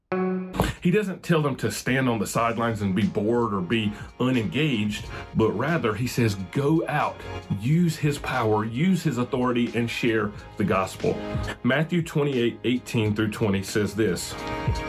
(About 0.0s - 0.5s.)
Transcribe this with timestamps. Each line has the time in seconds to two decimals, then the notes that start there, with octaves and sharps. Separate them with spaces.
0.12 F#3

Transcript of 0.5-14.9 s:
He doesn't tell them to stand on the sidelines and be bored or be unengaged, but rather he says, go out, use his power, use his authority, and share the gospel. Matthew 28 18 through 20 says this